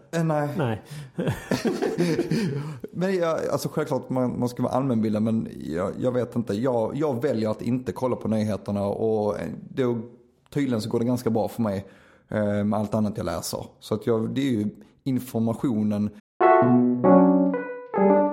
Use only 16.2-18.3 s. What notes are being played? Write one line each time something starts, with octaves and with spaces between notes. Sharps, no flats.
F4 F#4 A4 E5
B2
F#3 C#4 D4
B4
G3 G#4 A4
D4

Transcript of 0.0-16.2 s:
eh, nej. Nej. Men jag, alltså självklart man, man ska vara allmänbildad men jag, jag vet inte. Jag, jag väljer att inte kolla på nyheterna och då, tydligen så går det ganska bra för mig eh, Eh, med allt annat jag läser. Så att jag, det är ju informationen.